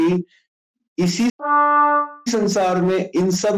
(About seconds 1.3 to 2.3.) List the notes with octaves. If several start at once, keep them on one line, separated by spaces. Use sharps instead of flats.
D4